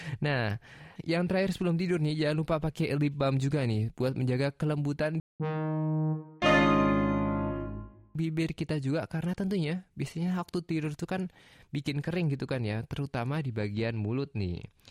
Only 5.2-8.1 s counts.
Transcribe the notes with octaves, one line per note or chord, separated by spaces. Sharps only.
D#3
G#1 G#2 C#3 C#4 D4 F4 D#5 C#6